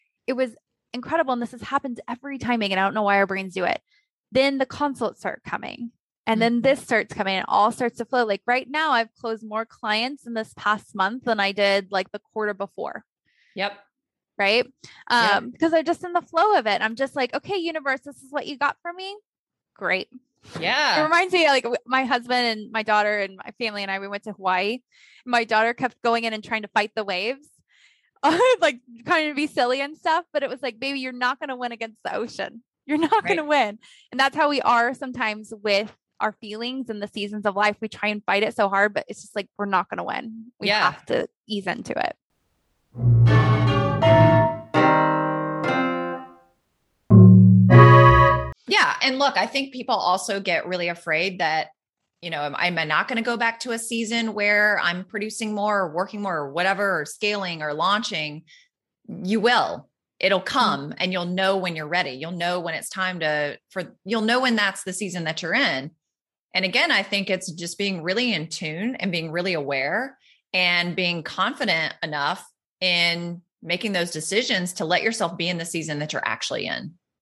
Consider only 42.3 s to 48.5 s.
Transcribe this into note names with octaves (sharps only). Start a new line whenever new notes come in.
A#1 B2
G2 D3 G#3
G#1 C#4 G4
A1 A#2 D3 F4 E5 A#5
D#3 G3 C4
F3 C4
A2 F#3
B2 F4 G#4 C#5 D#5 B5
C2